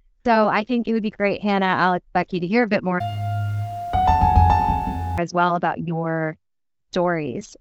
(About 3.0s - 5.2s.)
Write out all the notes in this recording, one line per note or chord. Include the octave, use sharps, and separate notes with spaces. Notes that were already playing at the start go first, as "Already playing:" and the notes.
Already playing: G#2 F5
F#2 F#5
F2 A5
F2 G#5
F2 G#5
E2 A5
F2
F2